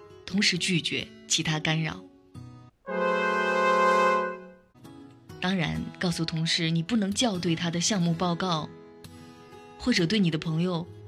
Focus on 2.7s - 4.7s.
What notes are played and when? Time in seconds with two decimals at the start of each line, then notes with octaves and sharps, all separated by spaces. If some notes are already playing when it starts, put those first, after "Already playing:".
2.88 F#3 A3 G#4 B4 C5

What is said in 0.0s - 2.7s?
同时拒绝其他干扰。